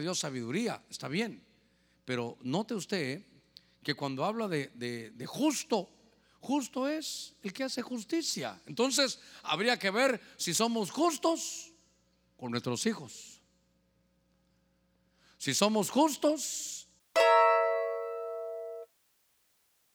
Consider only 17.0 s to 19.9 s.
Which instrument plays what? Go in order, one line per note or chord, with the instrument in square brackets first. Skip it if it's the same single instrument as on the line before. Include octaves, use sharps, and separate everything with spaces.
[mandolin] A#4 C#5 E5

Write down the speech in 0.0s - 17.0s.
a Dios sabiduría, está bien. Pero note usted que cuando habla de, de justo, Justo es el que hace justicia. Entonces, habría que ver si somos justos con nuestros hijos. Si somos justos